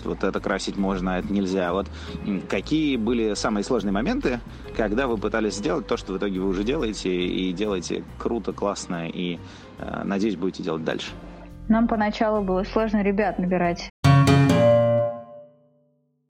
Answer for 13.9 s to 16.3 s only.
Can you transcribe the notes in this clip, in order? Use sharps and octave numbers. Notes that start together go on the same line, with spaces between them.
C#3
C#3
A#2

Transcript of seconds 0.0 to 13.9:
вот это красить можно, а это нельзя. Вот какие были самые сложные моменты, когда вы пытались сделать то, что в итоге вы уже делаете, и делаете круто, классно и, э, надеюсь, будете делать дальше. Нам поначалу было сложно ребят набирать.